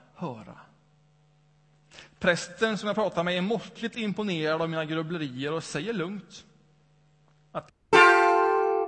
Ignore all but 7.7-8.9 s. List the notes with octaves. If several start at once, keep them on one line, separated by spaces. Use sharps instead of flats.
F4 G4 A4